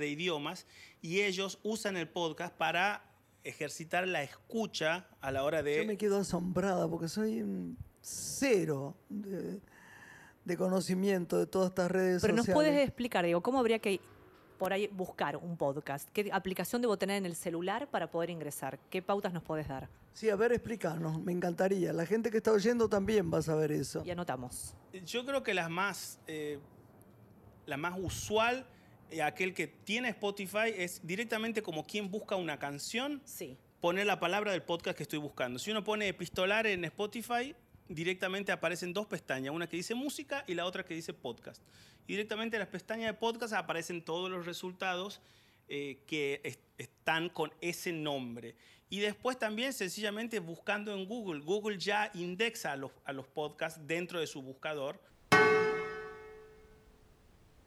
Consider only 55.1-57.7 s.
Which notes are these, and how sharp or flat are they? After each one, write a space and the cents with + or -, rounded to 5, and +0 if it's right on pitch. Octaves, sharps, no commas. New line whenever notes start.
F#4 +35 A4 -30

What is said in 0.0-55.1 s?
de idiomas, y ellos usan el podcast para ejercitar la escucha a la hora de... Yo me quedo asombrada porque soy un cero de, de conocimiento de todas estas redes Pero nos sociales. puedes explicar, digo, ¿cómo habría que por ahí buscar un podcast? ¿Qué aplicación debo tener en el celular para poder ingresar? ¿Qué pautas nos podés dar? Sí, a ver, explícanos, me encantaría. La gente que está oyendo también va a saber eso. Y anotamos. Yo creo que la más, eh, la más usual, eh, aquel que tiene Spotify, es directamente como quien busca una canción, Sí. poner la palabra del podcast que estoy buscando. Si uno pone epistolar en Spotify, directamente aparecen dos pestañas, una que dice música y la otra que dice podcast. Y directamente en las pestañas de podcast aparecen todos los resultados eh, que es- están con ese nombre. Y después también sencillamente buscando en Google. Google ya indexa a los, a los podcasts dentro de su buscador.